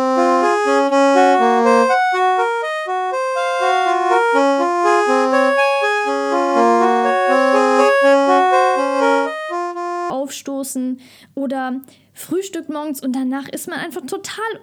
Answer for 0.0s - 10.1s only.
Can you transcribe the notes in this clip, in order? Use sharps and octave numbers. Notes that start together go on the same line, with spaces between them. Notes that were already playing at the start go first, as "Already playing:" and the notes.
Already playing: C4
F4
G#4
C#4
C#4
F#4
A#3
C5
F#5
F#4
A#4
D#5
F#4
C5
F5
F#4
F4
A#4
C#4
F4
G#4
C4
C#5
G#5
G#4
C#4
F4
A#3
F#4
C#5
C4
G#4
C#5
C#4
F#4
C5
C#4
A#4
D#5
F4
F4